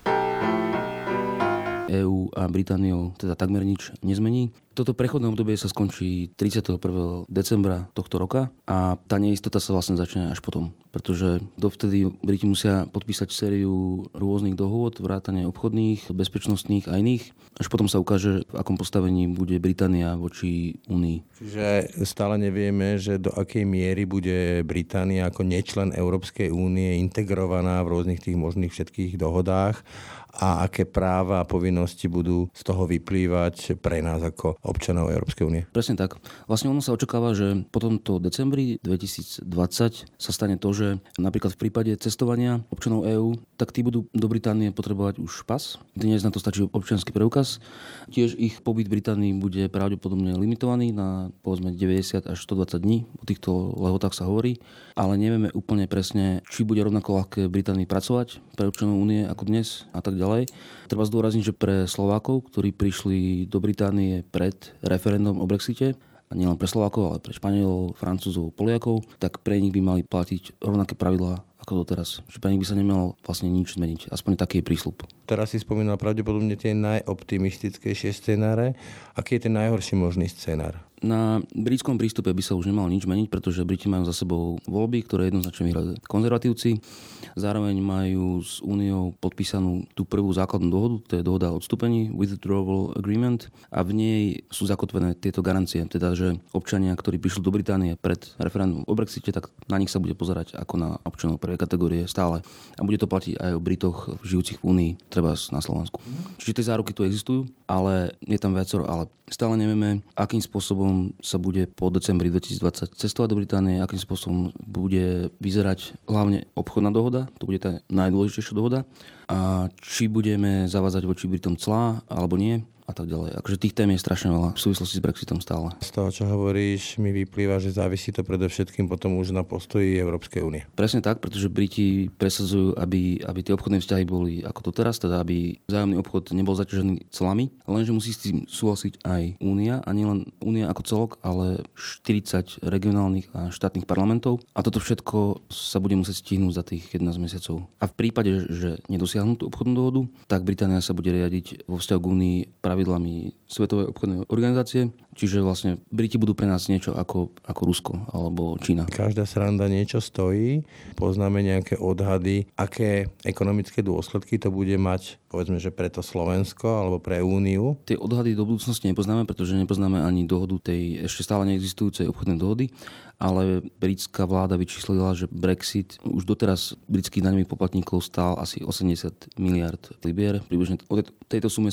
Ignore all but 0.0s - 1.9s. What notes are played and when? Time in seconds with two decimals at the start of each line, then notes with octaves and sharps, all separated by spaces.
0.06 B1 G4 A4
0.40 A2 F3 A3
0.73 B1
1.07 B2 G3
1.40 G#1 F4
1.66 F4